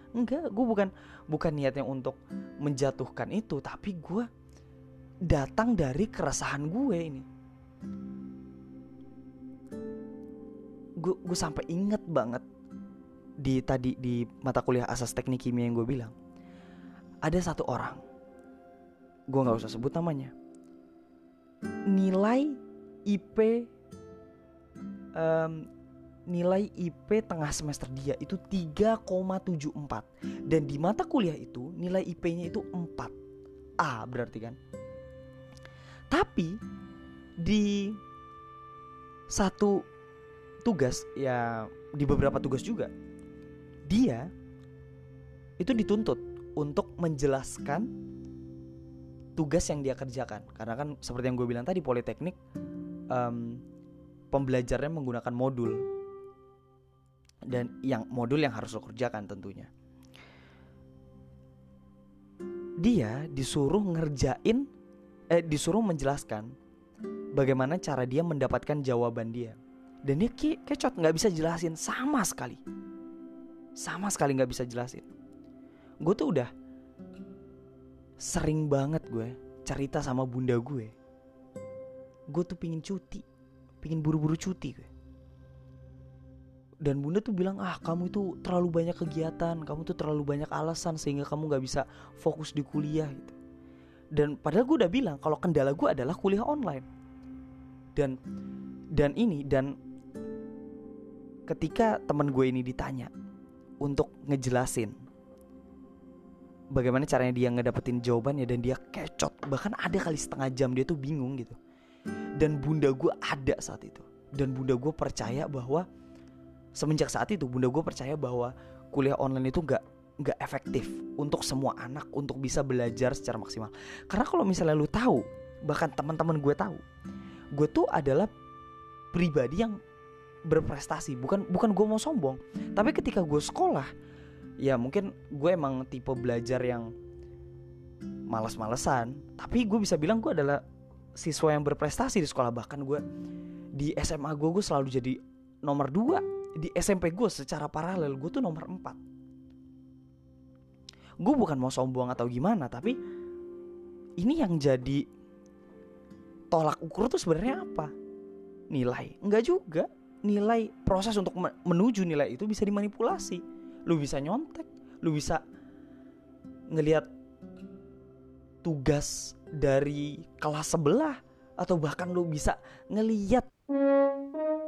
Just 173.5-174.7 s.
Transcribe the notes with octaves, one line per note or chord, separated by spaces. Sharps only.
C#4
D#4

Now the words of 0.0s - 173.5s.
enggak gue bukan bukan niatnya untuk menjatuhkan itu tapi gue datang dari keresahan gue ini gue gue sampai inget banget di tadi di mata kuliah asas teknik kimia yang gue bilang ada satu orang gue nggak usah sebut namanya nilai IP um, nilai IP tengah semester dia itu 3,74 dan di mata kuliah itu nilai IP-nya itu 4 A berarti kan. Tapi di satu tugas ya di beberapa tugas juga. Dia itu dituntut untuk menjelaskan tugas yang dia kerjakan. Karena kan seperti yang gue bilang tadi politeknik um, pembelajarannya menggunakan modul. Dan yang modul yang harus lo kerjakan tentunya. Dia disuruh ngerjain eh disuruh menjelaskan bagaimana cara dia mendapatkan jawaban dia dan dia ke kecot nggak bisa jelasin. Sama sekali. Sama sekali nggak bisa jelasin. Gue tuh udah sering banget gue cerita sama bunda gue gue tuh pingin cuti pingin buru-buru cuti gue dan bunda tuh bilang ah kamu itu terlalu banyak kegiatan kamu tuh terlalu banyak alasan sehingga kamu nggak bisa fokus di kuliah. Gitu. Dan padahal gue udah bilang kalau kendala gue adalah kuliah online. Dan dan ini dan ketika teman gue ini ditanya untuk ngejelasin bagaimana caranya dia ngedapetin jawabannya dan dia kecot bahkan ada kali setengah jam dia tuh bingung gitu. Dan bunda gue ada saat itu. Dan bunda gue percaya bahwa semenjak saat itu bunda gue percaya bahwa kuliah online itu gak nggak efektif untuk semua anak untuk bisa belajar secara maksimal. Karena kalau misalnya lu tahu bahkan teman-teman gue tahu gue tuh adalah pribadi yang berprestasi. Bukan bukan gue mau sombong. Tapi ketika gue sekolah ya mungkin gue emang tipe belajar yang malas-malesan. Tapi gue bisa bilang gue adalah siswa yang berprestasi di sekolah. Bahkan gue di SMA gue gue selalu jadi nomor 2 di SMP gue secara paralel gue tuh nomor 4 gue bukan mau sombong atau gimana tapi ini yang jadi tolak ukur tuh sebenarnya apa? Nilai. Enggak juga nilai proses untuk menuju nilai itu bisa dimanipulasi lu bisa nyontek lu bisa ngelihat tugas dari kelas sebelah atau bahkan lu bisa ngeliat